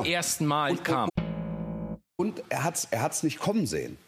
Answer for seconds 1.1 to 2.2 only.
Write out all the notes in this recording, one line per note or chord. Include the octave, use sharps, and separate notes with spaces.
A1 E3 F3 G#3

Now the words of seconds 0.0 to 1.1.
ersten Mal und, kam.